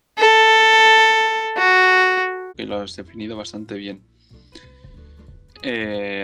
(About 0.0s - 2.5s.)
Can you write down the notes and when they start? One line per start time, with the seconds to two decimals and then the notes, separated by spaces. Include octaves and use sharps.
0.19 A4
1.57 F#4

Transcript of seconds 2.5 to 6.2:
que lo has definido bastante bien. Eh,